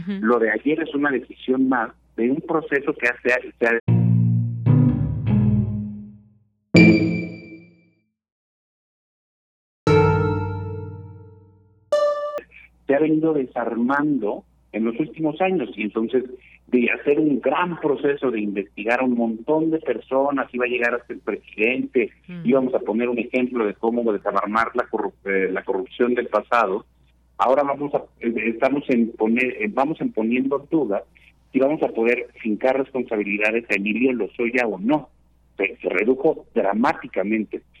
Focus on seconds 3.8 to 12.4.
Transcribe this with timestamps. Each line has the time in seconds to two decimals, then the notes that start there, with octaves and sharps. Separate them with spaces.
3.88 A#2 F3
4.66 A#2 D3 G#3 B3
4.89 D1 G#1 C#2
5.27 C2 G#2 B2 G#3
6.74 F2 A2 D7
9.87 A#1 G2 D#3 A4 A#4 E6
11.92 D5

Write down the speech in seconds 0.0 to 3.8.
Lo de ayer es una decisión más de un proceso que se